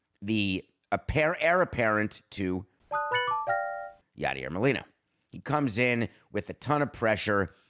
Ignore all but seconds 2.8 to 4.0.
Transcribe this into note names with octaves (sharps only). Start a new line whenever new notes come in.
D5 A5 D#6 F#6
B4 B5 F#6 A6 C#7 F#7
A5 D6
D5 F5 G5 F6 A#6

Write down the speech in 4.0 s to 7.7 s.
Yadier Molina. He comes in with a ton of pressure,